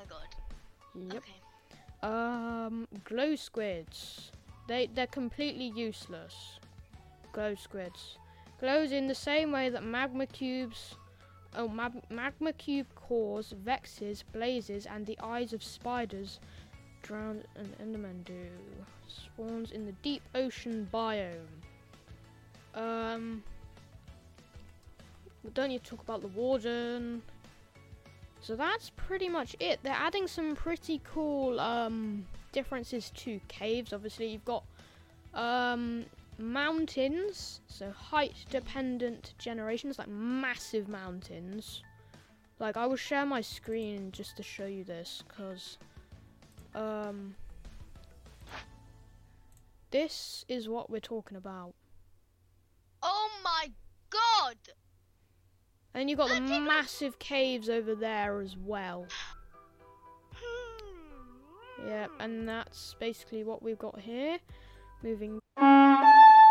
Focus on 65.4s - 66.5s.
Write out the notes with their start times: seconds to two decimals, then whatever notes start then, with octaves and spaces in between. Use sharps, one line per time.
65.59 C#4
66.05 A5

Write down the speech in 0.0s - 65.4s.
god. Yep. Okay. Um, glow squids. They they're completely useless. Glow squids glows in the same way that magma cubes. Oh, mag- magma cube cores, vexes, blazes, and the eyes of spiders drown and endermen do. Spawns in the deep ocean biome. Um, don't you talk about the warden. So that's pretty much it. They're adding some pretty cool um, differences to caves. Obviously, you've got um, mountains, so height dependent generations, like massive mountains. Like, I will share my screen just to show you this, because um, this is what we're talking about. Oh my god! And you've got the I massive caves over there as well. Yep, and that's basically what we've got here. Moving